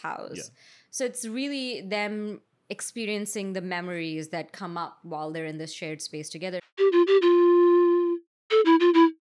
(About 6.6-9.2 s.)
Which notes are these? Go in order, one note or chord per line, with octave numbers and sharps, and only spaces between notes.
G4
F4
G4
F4
A4
E4
F4
E4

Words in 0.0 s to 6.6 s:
house. Yeah. So it's really them experiencing the memories that come up while they're in this shared space together.